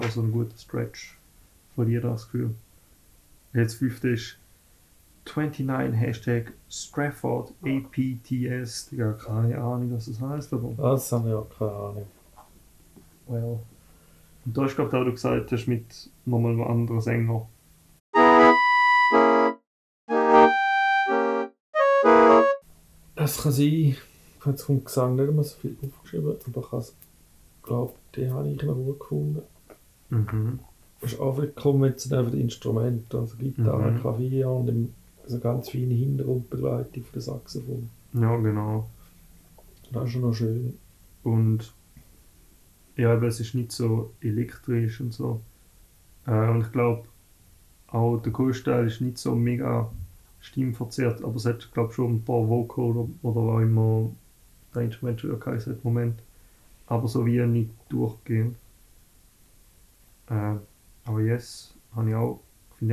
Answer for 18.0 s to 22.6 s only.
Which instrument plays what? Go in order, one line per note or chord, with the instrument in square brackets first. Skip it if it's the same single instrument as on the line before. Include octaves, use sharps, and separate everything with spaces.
[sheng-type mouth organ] B3 E4 G#4 A#5
B5
A#3 C#4 E4 G#4
A#3 D#4 G4 G#5
G5
A#3 C#4 G4
D#5
C#5
A#3 E4 G#4 B4
C#5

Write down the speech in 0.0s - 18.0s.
auch so ein guter Stretch von dir das Gefühl. Jetzt fünfte ist 29 Hashtag Strafford APTS. Digga, keine Ahnung, was das heißt, aber Das habe ich auch keine Ahnung. well. Und du hast glaube ich auch gesagt, hast mit nochmal einem anderen Sänger.